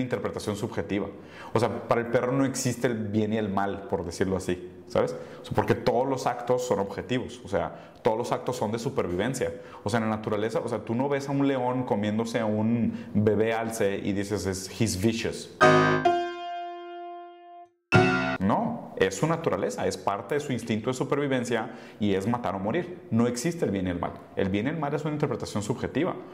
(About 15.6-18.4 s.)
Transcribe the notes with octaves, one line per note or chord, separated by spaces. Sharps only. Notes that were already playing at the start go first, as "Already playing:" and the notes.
G#1 F#4 D#5 D#6 G6
F4
C2 F#3 F#4 F6 E7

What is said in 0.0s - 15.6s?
interpretación subjetiva. O sea, para el perro no existe el bien y el mal, por decirlo así. ¿sabes? O sea, porque todos los actos son objetivos, o sea, todos los actos son de supervivencia. O sea, en la naturaleza, o sea, tú no ves a un león comiéndose a un bebé alce y dices, es he's vicious.